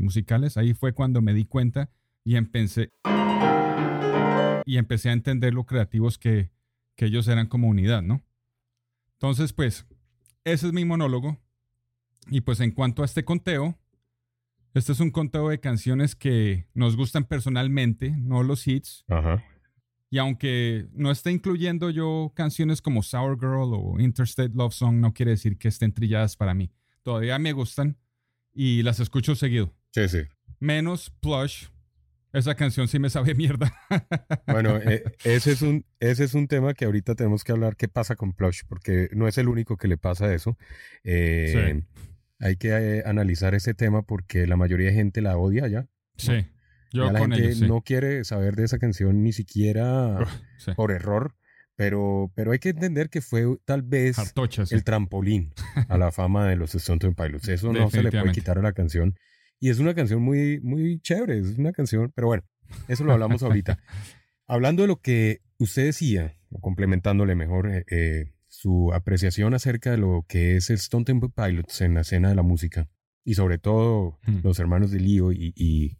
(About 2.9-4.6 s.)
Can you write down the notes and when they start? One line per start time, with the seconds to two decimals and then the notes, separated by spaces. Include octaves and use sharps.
3.05 G1 G2 F3 G#3 D6
3.17 A#5
3.29 A#5
3.40 D2 C3 D#3 G3 A#3 G5
3.77 D2 D3 F3
4.01 G#4
4.13 D2 D3 G#3 A#4
4.25 A#4
4.31 C5
4.37 D5